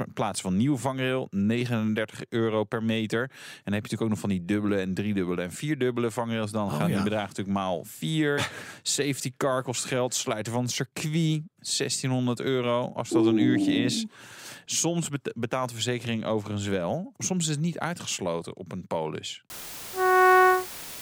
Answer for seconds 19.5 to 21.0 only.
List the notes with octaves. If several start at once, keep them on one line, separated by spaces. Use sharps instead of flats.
F#4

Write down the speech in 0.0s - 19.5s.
Maar in plaats van nieuwe vangrail, 39 euro per meter. En dan heb je natuurlijk ook nog van die dubbele en driedubbele en vierdubbele vangrails. Dan gaan ja. die bedragen natuurlijk maal 4. Safety car kost geld. Sluiten van het circuit, 1600 euro als dat een uurtje is. Soms bet- betaalt de verzekering overigens wel. Soms is het niet uitgesloten op een polis.